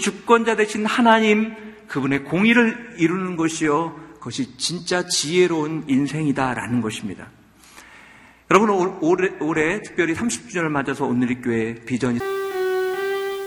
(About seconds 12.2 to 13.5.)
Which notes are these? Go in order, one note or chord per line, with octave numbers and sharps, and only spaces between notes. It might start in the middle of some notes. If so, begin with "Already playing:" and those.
Already playing: G4
F#4
G4